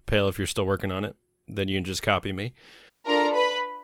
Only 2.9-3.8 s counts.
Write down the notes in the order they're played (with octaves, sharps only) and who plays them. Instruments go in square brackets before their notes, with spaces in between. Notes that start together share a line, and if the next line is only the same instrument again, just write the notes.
[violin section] D4 F4 A4 A#4 A#5
B4 B5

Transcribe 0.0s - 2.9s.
Pale, if you're still working on it, then you can just copy me.